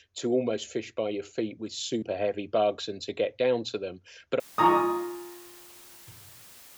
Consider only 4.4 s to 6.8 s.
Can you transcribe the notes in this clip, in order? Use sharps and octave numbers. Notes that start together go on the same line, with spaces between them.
F4 G#5 A#5 C#6 D#6